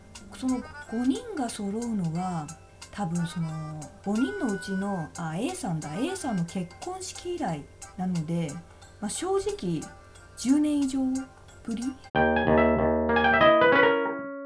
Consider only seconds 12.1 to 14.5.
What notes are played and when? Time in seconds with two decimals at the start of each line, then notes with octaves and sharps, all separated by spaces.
12.15 D#2 G5
12.36 G#5
12.47 D#2
12.58 E5
12.79 D#2
13.09 A#3
13.16 G#5
13.24 G5
13.34 E5
13.41 E4 D#5
13.61 B4
13.72 C#4 B4
13.83 A#4